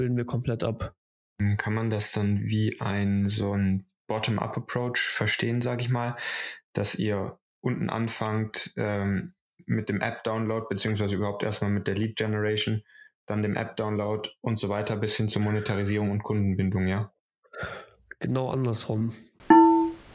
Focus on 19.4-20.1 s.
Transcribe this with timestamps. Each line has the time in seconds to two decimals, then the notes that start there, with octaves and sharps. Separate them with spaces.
19.50 E4